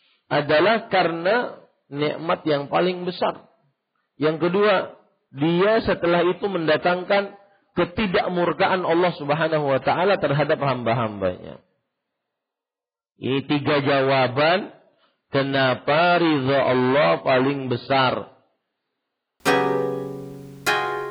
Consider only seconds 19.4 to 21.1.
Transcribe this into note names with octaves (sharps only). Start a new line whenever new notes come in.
C#3 F#3 B3 G4 D#5 G#5
F4 F#4 G#4 D#5 G5 G#5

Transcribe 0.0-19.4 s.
adalah karena nikmat yang paling besar. Yang kedua, dia setelah itu mendatangkan ketidakmurkaan Allah Subhanahu wa taala terhadap hamba-hambanya. Ini tiga jawaban kenapa ridha Allah paling besar.